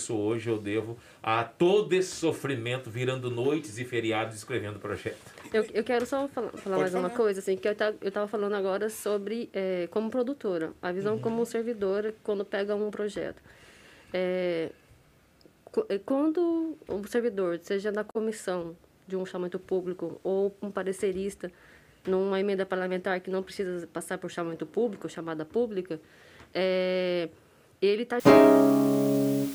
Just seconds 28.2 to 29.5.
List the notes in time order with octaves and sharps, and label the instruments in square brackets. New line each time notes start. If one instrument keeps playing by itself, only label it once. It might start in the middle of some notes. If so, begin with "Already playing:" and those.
[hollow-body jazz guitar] C#3 G#3 C#4 D#4 G4 E5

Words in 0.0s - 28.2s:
sou hoje eu devo a todo esse sofrimento virando noites e feriados escrevendo o projeto. Eu, eu quero só falar, falar mais falar. uma coisa, assim, que eu estava falando agora sobre é, como produtora, a visão uhum. como servidora quando pega um projeto. É, quando o servidor, seja da comissão, de um chamamento público ou um parecerista numa emenda parlamentar que não precisa passar por chamamento público, chamada pública, é, ele está